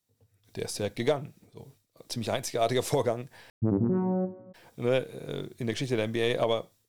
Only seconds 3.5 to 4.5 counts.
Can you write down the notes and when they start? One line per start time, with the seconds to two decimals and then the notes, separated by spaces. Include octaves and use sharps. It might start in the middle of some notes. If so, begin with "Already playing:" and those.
3.62 A2
3.71 G2
3.80 A#2
3.89 F#3